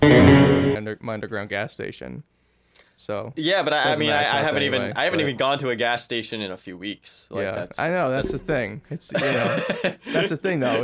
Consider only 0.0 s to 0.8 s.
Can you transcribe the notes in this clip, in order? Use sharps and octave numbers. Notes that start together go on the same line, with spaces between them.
D3
B2
F#2
C#3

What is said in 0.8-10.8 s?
under my underground gas station. So yeah but i, I mean I, I haven't even i haven't but- even gone to a gas station in a few weeks like yeah, that's I know that's the thing. It's you know that's the thing though.